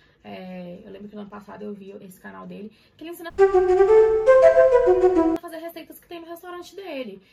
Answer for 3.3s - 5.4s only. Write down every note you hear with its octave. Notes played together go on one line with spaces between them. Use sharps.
G4
F#4
F#4
G4
A4
C5
E5
C5
B4
F#4
F#4
E4